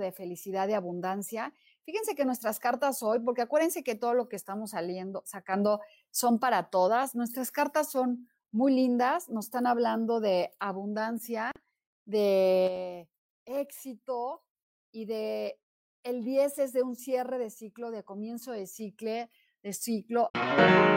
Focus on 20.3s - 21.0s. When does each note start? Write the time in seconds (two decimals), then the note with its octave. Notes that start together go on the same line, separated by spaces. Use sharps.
20.35 A#2
20.42 B2
20.50 C#3
20.58 D#3 F#3 A#3
20.68 F#3
20.77 G#3